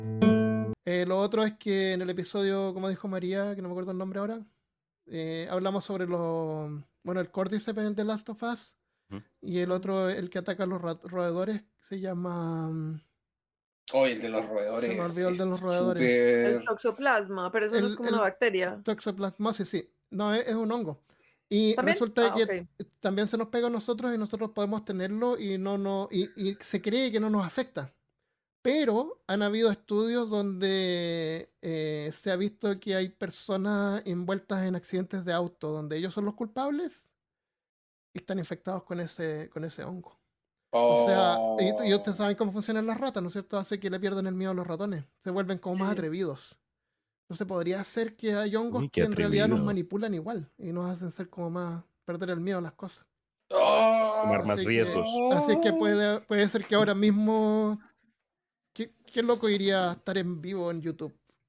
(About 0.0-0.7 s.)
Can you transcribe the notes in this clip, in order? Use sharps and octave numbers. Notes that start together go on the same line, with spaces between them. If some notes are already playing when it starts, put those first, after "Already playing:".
Already playing: A2
A3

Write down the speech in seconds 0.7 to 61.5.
Eh, lo otro es que en el episodio, como dijo María, que no me acuerdo el nombre ahora, eh, hablamos sobre los. Bueno, el Cordyceps es el de Last of Us. Y el otro, el que ataca a los roedores, se llama. Oh, el de los roedores. Se me olvidó el de los roedores. El toxoplasma, pero eso no es como el- una bacteria. Toxoplasmosis, sí. No, es, es un hongo. Y ¿También? resulta Ah, que también se nos pega a nosotros y nosotros podemos tenerlo y no, no, y, y se cree que no nos afecta. Pero han habido estudios donde eh, se ha visto que hay personas envueltas en accidentes de auto donde ellos son los culpables y están infectados con ese, con ese hongo. O sea, y, y ustedes saben cómo funcionan las ratas, ¿no es cierto? Hace que le pierdan el miedo a los ratones. Se vuelven como más atrevidos. Entonces podría ser que hay hongos Uy, que en realidad nos manipulan igual y nos hacen ser como más perder el miedo a las cosas. Oh, Tomar más Así que- riesgos. Así que puede, puede ser que ahora mismo. ¿Qué, loco iría a estar en vivo en YouTube?